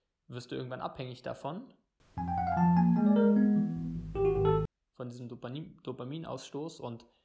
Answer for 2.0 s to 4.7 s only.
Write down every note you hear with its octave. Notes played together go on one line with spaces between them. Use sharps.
F2 G#5
G5
F2 F#5
F5
G#5
F3 A5
A#3 G#5
G#3 G#5
D5
G#3 A#4
B3
E3
G#1
G#1
G#1 G4
F#4
G#1 G4
A4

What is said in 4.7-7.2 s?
von diesem Dopamin, Dopaminausstoß und